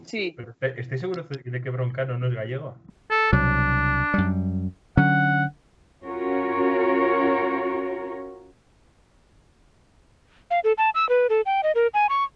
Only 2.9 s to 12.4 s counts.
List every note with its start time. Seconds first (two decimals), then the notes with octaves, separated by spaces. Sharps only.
3.10 A4
3.33 C2 B2 F#3 D4
4.14 F#2 G3
4.97 D3 F#3 C#4 F#5
6.04 C#4 F4 F#4 A#4 C#5
10.51 F5
10.64 A4
10.78 A5
10.95 E6
11.09 B4
11.30 A4
11.46 G5
11.63 D#5
11.75 A#4
11.94 G#5
12.09 C#6